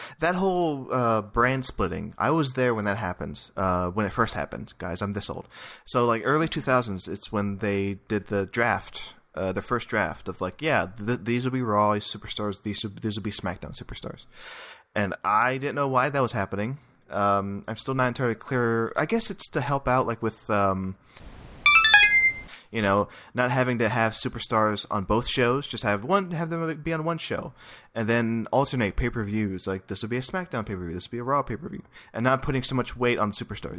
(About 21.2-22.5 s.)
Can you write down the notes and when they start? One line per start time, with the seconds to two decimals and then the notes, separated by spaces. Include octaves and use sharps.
21.66 D6
21.75 E6
21.84 A6
21.94 G#5
22.03 C7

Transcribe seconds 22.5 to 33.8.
you know, not having to have superstars on both shows. Just have one, have them be on one show, and then alternate pay per views. Like this would be a SmackDown pay per view, this would be a Raw pay per view, and not putting so much weight on superstars.